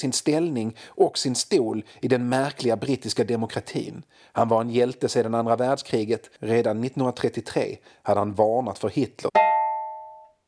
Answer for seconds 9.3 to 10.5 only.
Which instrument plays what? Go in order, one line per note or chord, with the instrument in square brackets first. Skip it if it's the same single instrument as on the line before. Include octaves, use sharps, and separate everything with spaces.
[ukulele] D#5 F5 A5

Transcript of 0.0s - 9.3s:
sin ställning och sin stol i den märkliga brittiska demokratin. Han var en hjälte sedan andra världskriget. Redan 1933 hade han varnat för Hitler